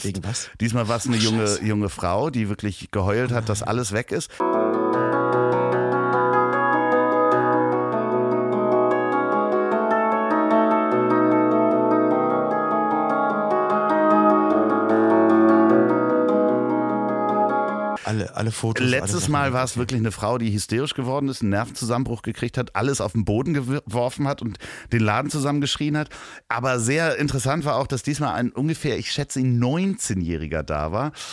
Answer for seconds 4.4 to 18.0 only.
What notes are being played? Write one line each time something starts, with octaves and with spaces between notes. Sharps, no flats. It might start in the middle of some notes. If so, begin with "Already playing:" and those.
Already playing: F#3 B3 E4
A2
B3
B2
C#4
B2
F#3
B2
C#4
B3
G#4
C#5
D#4
B3
G#4
B2
D#4
F#4
A3
B2
D#4
G#3
F#4
C#5
C#4
G#3
F#4
A3
A4
C#5
D#4
A3
A4
B2
D#4
A4
A3
B2
D#4
D#3
C#4
G#4
A3
D#3
C#4
G#3
F#4
G#3
D#4
G#3
F#4
A2
C#4
A2
F#3
A2
C#4
B2
D#4
B2
G#3
B2
D#4
G#3
G#4
G#3
C#4
G#3